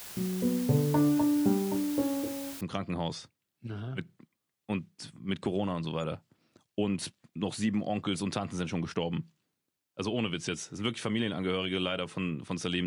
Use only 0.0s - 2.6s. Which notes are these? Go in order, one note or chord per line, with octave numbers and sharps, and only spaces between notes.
F#3
B3
D3
D4
D4
G3
D4
C#4
C#4